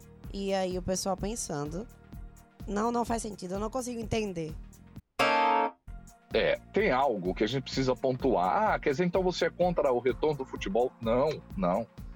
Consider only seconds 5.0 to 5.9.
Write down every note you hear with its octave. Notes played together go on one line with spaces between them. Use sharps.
A#3 C#4 D#4 A4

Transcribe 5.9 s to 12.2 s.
É, tem algo que a gente precisa pontuar. Ah, quer dizer, então você é contra o retorno do futebol? Não, não.